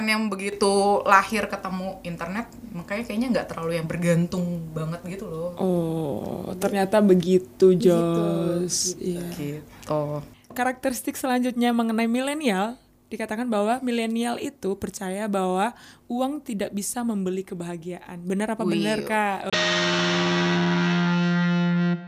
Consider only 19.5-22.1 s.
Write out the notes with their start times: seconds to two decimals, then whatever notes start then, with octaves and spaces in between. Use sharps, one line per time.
19.53 F3 D#5